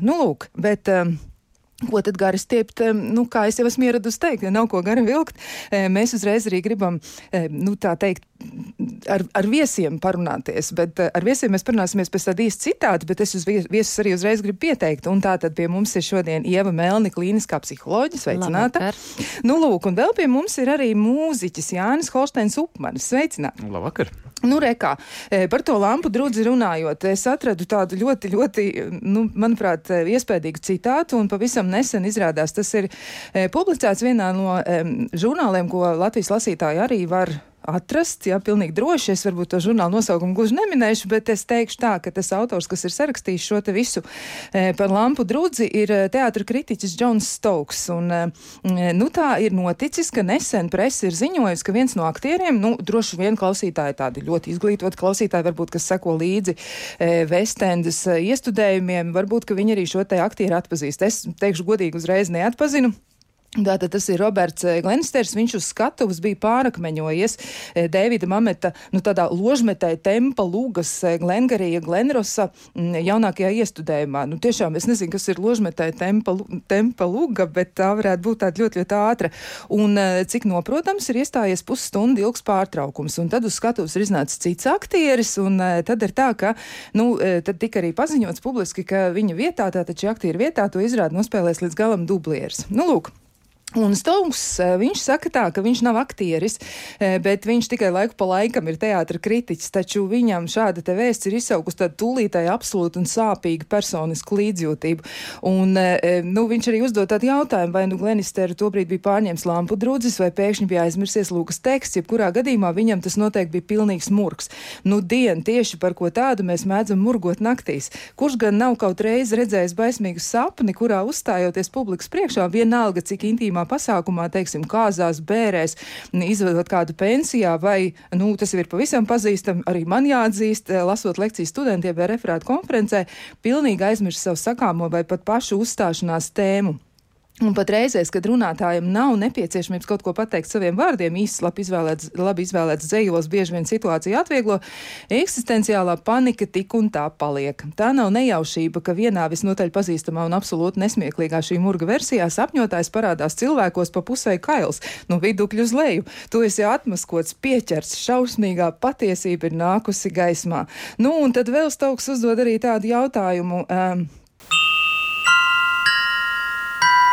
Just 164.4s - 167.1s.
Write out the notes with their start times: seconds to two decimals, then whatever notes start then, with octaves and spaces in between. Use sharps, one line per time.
164.51 D#6 E7 F7 G7
165.25 C6 F6 B6 F7
165.86 F6 G#6 A#6 F#7
166.82 B5 G6 B6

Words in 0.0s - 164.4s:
Nu, lūk, bet. Um, Ko tad gari stiept, nu, kā es jau esmu ieradusi teikt, ja nav ko gari vilkt, mēs uzreiz arī gribam, nu, tā teikt, ar, ar viesiem parunāties, bet ar viesiem mēs parunāsimies pēc tāda īsta citāta, bet es uz viesus arī uzreiz gribu pieteikt, un tā tad pie mums ir šodien Ieva Melni, klīniskā psiholoģija, sveicināta. Nu, lūk, un vēl pie mums ir arī mūziķis Jānis Holsteins Upmanis, sveicināts. Labvakar. Nu, rekā, e, par to lampu drudzi runājot, es atradu tādu ļoti, ļoti, nu, manuprāt, e, iespējīgu citātu, un pavisam nesen izrādās tas ir e, publicēts vienā no žurnāliem, ko Latvijas lasītāji arī var atrast. Jā, pilnīgi droši. Es varbūt to žurnālu nosaukumu gluži neminēšu, bet es teikšu tā, ka tas autors, kas ir sarakstījis šo te visu e, par lampu drudzi, ir e, teātra kritiķis Džons Stokes. Un, e, nu, tā ir noticis, ka nesen presa ir ziņojusi, ka viens no aktieriem, nu, droši vien klausītāji tādi ļoti izglītoti klausītāji, varbūt, kas seko līdzi e, Vestendas e, iestudējumiem, varbūt, ka viņi arī šo te aktieru atpazīst. Es teikšu godīgi uzreiz neatpazinu. Tātad tas ir Roberts eh, Glensters, viņš uz skatuves bija pārakmeņojies eh, Dēvida Mameta, nu tādā ložmetē tempa lūgas eh, Glengarija Glenrosa mm, jaunākajā iestudējumā. Nu tiešām es nezinu, kas ir ložmetē tempa, tempa lūga, bet tā varētu būt tāda ļoti, ļoti ātra. Un cik noprotams ir iestājies pusstundu ilgs pārtraukums, un tad uz skatuves ir iznācis cits aktieris, un tad ir tā, ka, nu, tad tika arī paziņots publiski, ka viņa vietā, tātad šī aktiera vietā, to izrāda nospēlēs līdz galam dublieris. Nu, lūk. Un Stunks, eh, viņš saka tā, ka viņš nav aktieris, eh, bet viņš tikai laiku pa laikam ir teātra kritiķis, taču viņam šāda te vēsts ir izsaukusi tādu tūlītāju absolūtu un sāpīgu personisku līdzjūtību. Un, eh, nu, viņš arī uzdod tādu jautājumu, vai nu Glenisteru tobrīd bija pārņēmis lampu drudzis, vai pēkšņi bija aizmirsies Lūkas teksts, jebkurā gadījumā viņam tas noteikti bija pilnīgs murgs. Nu, dien, tieši par ko tādu mēs mēdzam murgot naktīs. Kurš gan nav kaut reiz redzējis baismīgu sapni, kurā uzstājoties publikas priekšā, vienalga cik intīmā zināmā pasākumā, teiksim, kāzās, bērēs, izvedot kādu pensijā, vai, nu, tas ir pavisam pazīstam, arī man jāatzīst, eh, lasot lekcijas studentiem vai referātu konferencē, pilnīgi aizmirst savu sakāmo vai pat pašu uzstāšanās tēmu. Un pat reizēs, kad runātājiem nav nepieciešamības kaut ko pateikt saviem vārdiem, īsts, labi izvēlēts, labi izvēlēts dzējos bieži vien situāciju atvieglo, eksistenciālā panika tik un tā paliek. Tā nav nejaušība, ka vienā visnotaļ pazīstamā un absolūti nesmieklīgā šī murga versijā sapņotājs parādās cilvēkos pa pusē kails, no vidukļu uz leju. Tu esi atmaskots, pieķers, šausmīgā patiesība ir nākusi gaismā. Nu, un tad vēl Stauks uzdod arī tādu jautājumu. Um,